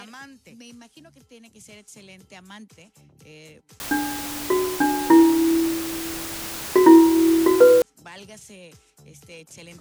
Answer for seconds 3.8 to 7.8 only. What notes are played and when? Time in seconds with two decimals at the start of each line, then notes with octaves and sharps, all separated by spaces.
3.91 D4
4.50 F#4
4.80 D4
5.10 E4
6.76 F#4
6.86 E4
7.46 F#4
7.60 B4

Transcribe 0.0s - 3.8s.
ser- amante. Me imagino que tiene que ser excelente amante, eh,